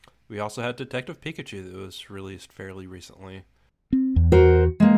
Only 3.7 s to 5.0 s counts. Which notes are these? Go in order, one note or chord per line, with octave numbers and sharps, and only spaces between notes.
C4
E2
F#4 A#4 C5
G#3 A#3